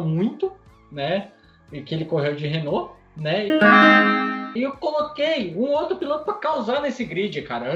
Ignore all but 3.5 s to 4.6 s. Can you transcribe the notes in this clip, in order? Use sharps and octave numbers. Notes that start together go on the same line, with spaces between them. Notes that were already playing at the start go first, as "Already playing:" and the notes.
Already playing: D#4
G#3 A#3
C4
D#4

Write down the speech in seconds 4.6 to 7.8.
E eu coloquei um outro piloto para causar nesse grid, cara.